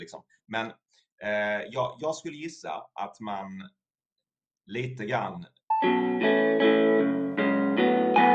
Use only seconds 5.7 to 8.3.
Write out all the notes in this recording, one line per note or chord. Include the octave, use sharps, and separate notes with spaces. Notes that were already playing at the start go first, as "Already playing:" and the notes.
Already playing: A5
B2 F#3 C#4
A2 E3 A3 C#4
A2 E3 A3 C#4
F#2 C#3
F#2 C#3 G#3 C#4
A2 F#3 B3
A2 F#3 B3 G#5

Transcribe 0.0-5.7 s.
Liksom. Men eh, jag, jag skulle gissa att man lite grann